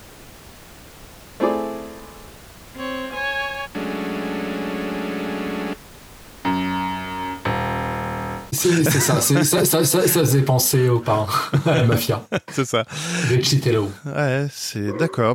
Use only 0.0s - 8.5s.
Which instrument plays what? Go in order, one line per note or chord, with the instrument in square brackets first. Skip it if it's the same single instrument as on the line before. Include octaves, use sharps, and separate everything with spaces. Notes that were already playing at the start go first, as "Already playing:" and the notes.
[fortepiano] A3 C4 E4 G#4 D5
[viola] C4 C#5
C#5 G#5
[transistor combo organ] F#3 G#3 A3 C#4 D4
[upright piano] F#2
D#1